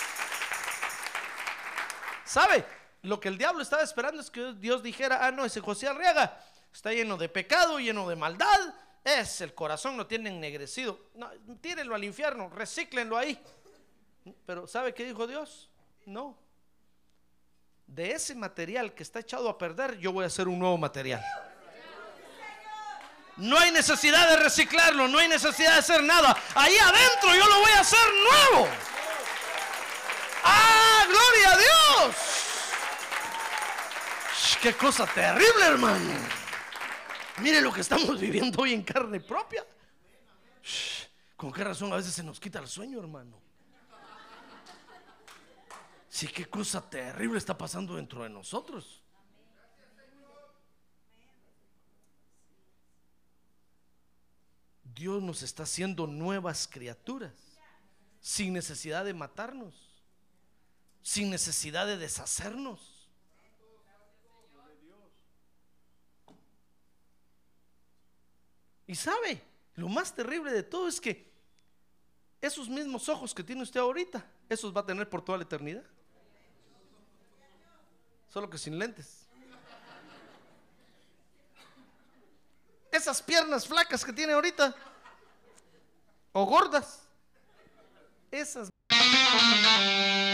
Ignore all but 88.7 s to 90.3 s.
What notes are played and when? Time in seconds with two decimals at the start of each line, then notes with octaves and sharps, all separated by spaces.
88.92 A#3
89.00 B3
89.12 C4
89.26 B3
89.33 A3
89.38 A#3
89.52 G#3
89.64 A3
89.76 G3